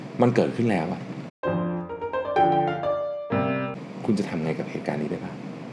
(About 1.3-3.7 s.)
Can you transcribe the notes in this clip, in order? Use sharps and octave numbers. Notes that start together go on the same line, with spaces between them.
F2 F3 D4 C5
A#4
A#4
C5
D5
D3 F3 D4 G5
G5
F5
D5
C3 G3 A#3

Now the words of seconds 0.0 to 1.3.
มันเกิดขึ้นแล้วอะ